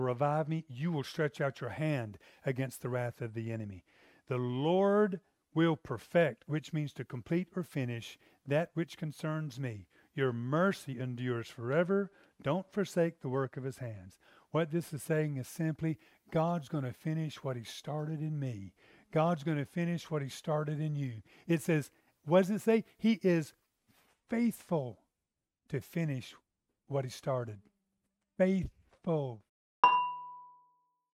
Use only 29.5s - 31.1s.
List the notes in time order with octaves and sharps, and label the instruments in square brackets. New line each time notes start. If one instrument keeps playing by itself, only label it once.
[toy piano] B5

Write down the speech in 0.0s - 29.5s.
revive me. You will stretch out your hand against the wrath of the enemy. The Lord will perfect, which means to complete or finish, that which concerns me. Your mercy endures forever. Don't forsake the work of his hands. What this is saying is simply God's going to finish what he started in me. God's going to finish what he started in you. It says, what does it say? He is faithful to finish what he started. Faithful,